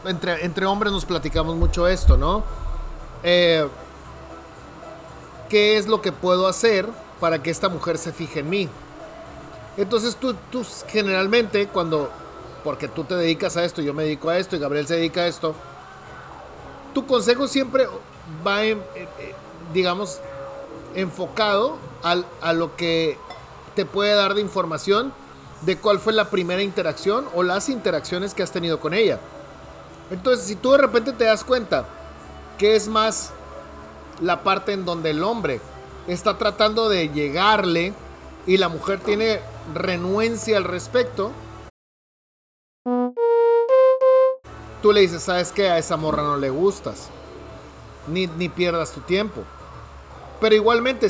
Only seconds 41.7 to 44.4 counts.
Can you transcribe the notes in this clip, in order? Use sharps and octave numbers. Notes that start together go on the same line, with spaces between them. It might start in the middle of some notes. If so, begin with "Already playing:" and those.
B3
A#4
C5
C5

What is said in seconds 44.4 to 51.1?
tú le dices, ¿sabes qué? A esa morra no le gustas. Ni, ni pierdas tu tiempo. Pero igualmente,